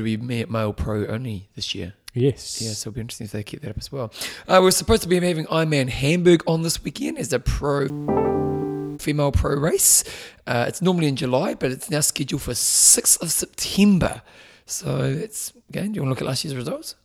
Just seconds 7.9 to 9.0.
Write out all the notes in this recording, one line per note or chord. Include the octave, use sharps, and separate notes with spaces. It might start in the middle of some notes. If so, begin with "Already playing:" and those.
Already playing: D3
F1 G4
A4
G4
D3
D3